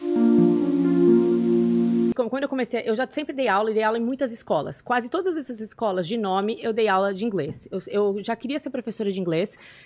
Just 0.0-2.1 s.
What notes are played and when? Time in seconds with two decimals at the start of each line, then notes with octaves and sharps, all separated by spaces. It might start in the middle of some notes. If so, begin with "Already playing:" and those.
Already playing: D4 F4
0.16 A#3
0.38 F3
0.62 C#4
0.84 F4
1.08 A#3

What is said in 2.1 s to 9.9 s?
Quando eu comecei. Eu já sempre dei aula e dei aula em muitas escolas. Quase todas essas escolas de nome eu dei aula de inglês. Eu, eu já queria ser professora de inglês.